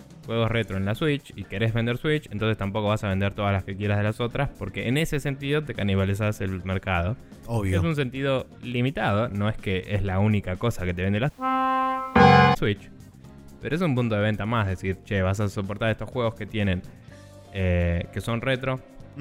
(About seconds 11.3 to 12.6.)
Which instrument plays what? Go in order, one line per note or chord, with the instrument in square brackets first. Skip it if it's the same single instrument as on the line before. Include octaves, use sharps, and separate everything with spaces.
[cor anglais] C4
[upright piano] C#2 [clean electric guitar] F#2 [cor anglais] C5 [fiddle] F#5 G#5